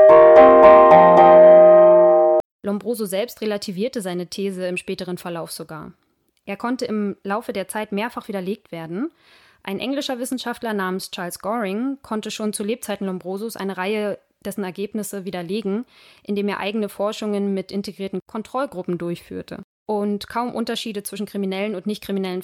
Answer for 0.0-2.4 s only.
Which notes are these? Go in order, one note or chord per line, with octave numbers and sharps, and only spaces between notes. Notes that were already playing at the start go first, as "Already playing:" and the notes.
Already playing: G4 D#5
F4 A#4 C#5
C4 C5 D#5
A#3 C5 D#5
F3 D#5 G5
F3 D#5 G5